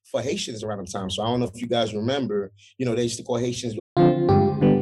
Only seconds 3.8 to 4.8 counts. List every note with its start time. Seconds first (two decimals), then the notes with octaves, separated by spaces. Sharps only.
3.97 D3 F3 C4 F4
4.29 G2 D3 G#3 G4
4.61 D3 G3 B3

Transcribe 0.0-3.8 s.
for Haitians around the time. So I don't know if you guys remember, you know, they used to call Haitians